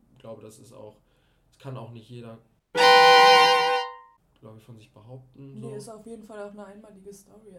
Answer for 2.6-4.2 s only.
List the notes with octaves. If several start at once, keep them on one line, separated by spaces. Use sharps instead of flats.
B4 G5 A#5 C6